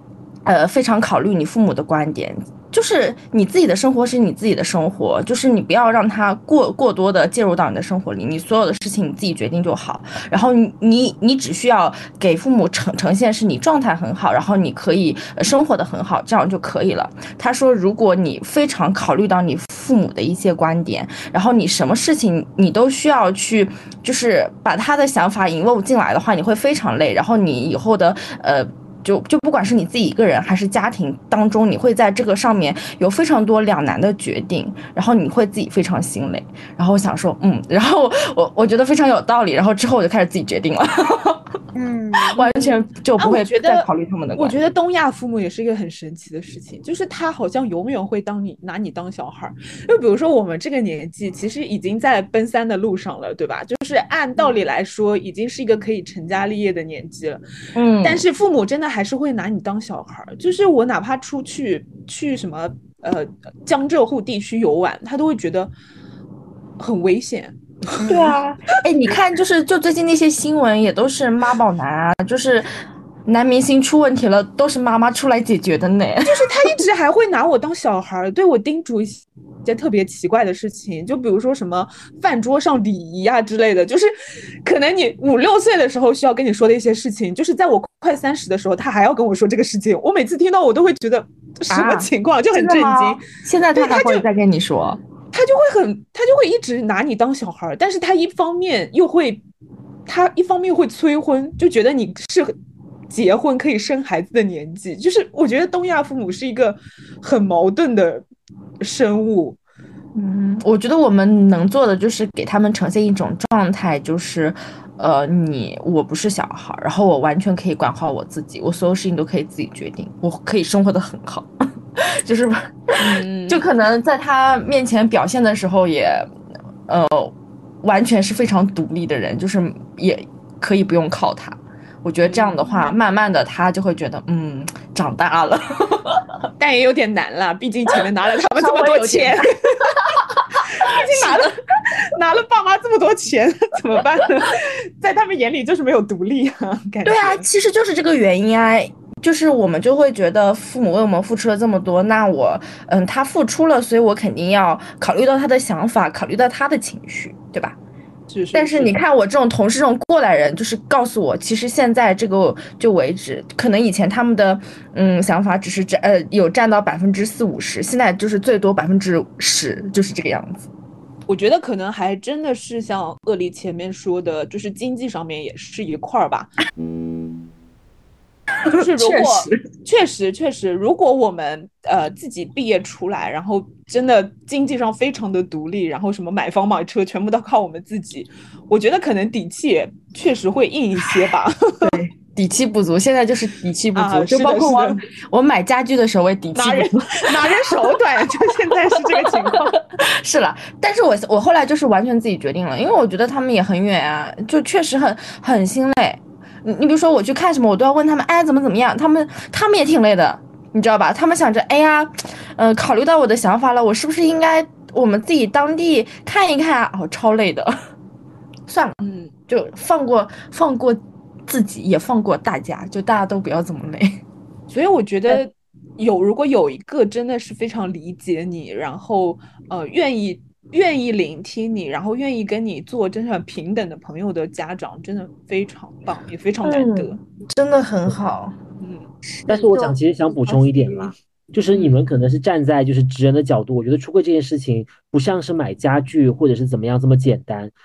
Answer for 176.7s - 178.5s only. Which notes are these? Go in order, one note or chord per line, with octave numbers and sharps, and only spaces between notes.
E2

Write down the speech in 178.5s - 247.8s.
就是如果确实确实，如果我们呃自己毕业出来，然后真的经济上非常的独立，然后什么买房买车全部都靠我们自己，我觉得可能底气也确实会硬一些吧。对，底气不足，现在就是底气不足，啊就包括我我买家具的时候，我也底气拿人。拿人手短，就现在是这个情况。是了，但是我我后来就是完全自己决定了，因为我觉得他们也很远啊，就确实很很心累。你你比如说我去看什么，我都要问他们，哎，怎么怎么样？他们他们也挺累的，你知道吧？他们想着，哎呀，呃，考虑到我的想法了，我是不是应该我们自己当地看一看啊？哦，超累的，算了，嗯，就放过放过自己，也放过大家，就大家都不要这么累。所以我觉得有如果有一个真的是非常理解你，然后呃愿意愿意聆听你，然后愿意跟你做真正平等的朋友的家长，真的非常棒，也非常难得。真的很好，嗯，但是我想其实想补充一点啦，就是你们可能是站在就是职人的角度，我觉得出柜这件事情不像是买家具或者是怎么样这么简单。